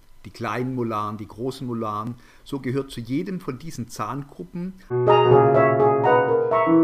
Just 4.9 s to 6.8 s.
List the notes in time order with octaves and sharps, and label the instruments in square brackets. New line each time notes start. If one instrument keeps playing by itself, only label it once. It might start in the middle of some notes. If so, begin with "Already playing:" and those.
Already playing: [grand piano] B2
[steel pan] G#4 D#5 A#5
[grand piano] B2
[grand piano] A#2 C#3 [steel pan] G#4
[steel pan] C#5 E5
G#4
B4 D#5 F#5 A#5
A#4
E5 A#5 C#6
[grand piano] E3